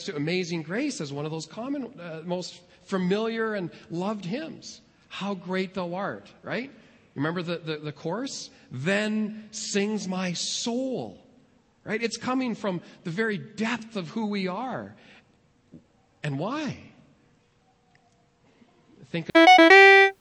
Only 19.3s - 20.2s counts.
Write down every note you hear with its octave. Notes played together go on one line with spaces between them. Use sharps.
E4
F#5
E4
G4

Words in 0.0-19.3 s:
to Amazing Grace as one of those common, uh, most familiar and loved hymns. How great thou art, right? Remember the, the, the chorus? Then sings my soul Right? It's coming from the very depth of who we are. And why? Think